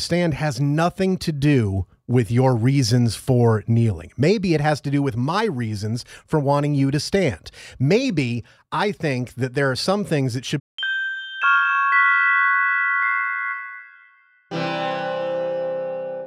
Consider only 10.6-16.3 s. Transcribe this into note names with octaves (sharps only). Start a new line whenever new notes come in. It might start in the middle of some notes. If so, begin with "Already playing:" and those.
G6 G7
C#6 F6 G#6 E7
F#6 B6
C7
C3 E3 G3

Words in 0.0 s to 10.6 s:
stand has nothing to do with your reasons for kneeling. Maybe it has to do with my reasons for wanting you to stand. Maybe I think that there are some things that should